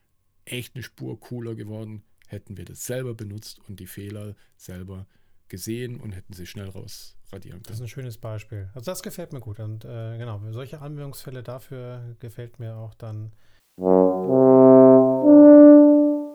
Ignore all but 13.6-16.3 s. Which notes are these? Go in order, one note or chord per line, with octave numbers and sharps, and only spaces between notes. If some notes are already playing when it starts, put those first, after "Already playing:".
F#2
C3
D4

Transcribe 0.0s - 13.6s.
echt eine Spur cooler geworden, hätten wir das selber benutzt und die Fehler selber gesehen und hätten sie schnell raus radieren können. Das ist ein schönes Beispiel. Also das gefällt mir gut. Und äh, genau, solche Anwendungsfälle dafür gefällt mir auch dann